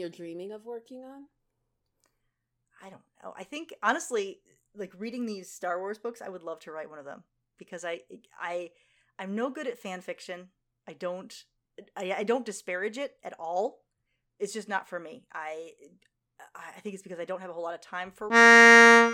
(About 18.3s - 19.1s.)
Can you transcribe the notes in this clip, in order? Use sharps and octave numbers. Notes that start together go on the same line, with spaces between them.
A#3